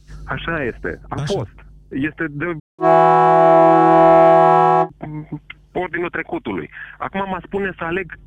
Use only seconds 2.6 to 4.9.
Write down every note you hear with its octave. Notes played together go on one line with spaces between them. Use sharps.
E3 E4 F#4